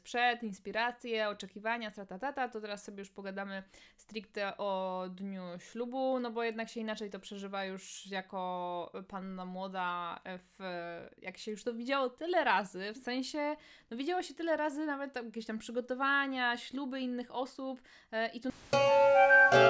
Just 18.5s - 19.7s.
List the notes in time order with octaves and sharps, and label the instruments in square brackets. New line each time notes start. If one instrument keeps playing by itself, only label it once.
[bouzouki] C#4
[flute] A5
G5
G6
[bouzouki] A3 C#4 F5 [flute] G4